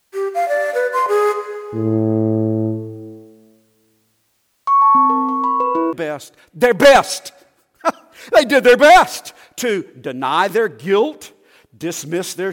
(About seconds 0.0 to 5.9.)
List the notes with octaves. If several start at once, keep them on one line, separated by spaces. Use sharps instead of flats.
G4
F5
D5
B4
C6
G#4
A2
C#6
A5
C4
A#4
C#6
B5
B4
E4